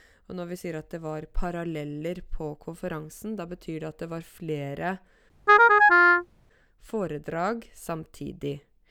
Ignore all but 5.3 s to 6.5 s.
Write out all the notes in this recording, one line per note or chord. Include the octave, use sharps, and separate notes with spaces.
G#4
A#4
G#4
G#5
F4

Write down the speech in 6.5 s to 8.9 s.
foredrag samtidig.